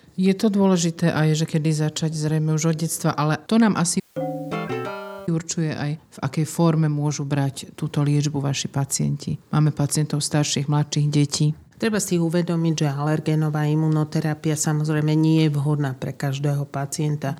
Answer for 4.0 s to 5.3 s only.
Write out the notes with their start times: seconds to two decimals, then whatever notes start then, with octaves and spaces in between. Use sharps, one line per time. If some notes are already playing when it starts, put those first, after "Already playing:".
4.16 D#3 C#4 D4 C5 F#5
4.51 E3 G3 G#3 A4 F5 C#6
4.69 B2 C4 F#4 A4
4.85 G3 D#5 A5 F6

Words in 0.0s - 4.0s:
Je to dôležité aj, že kedy začať zrejme už od detstva, ale to nám asi